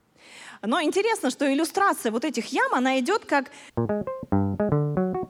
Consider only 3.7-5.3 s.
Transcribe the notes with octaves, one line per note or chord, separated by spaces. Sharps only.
A#2
G#3
C5
G2
G#3
D3
F#3
F#4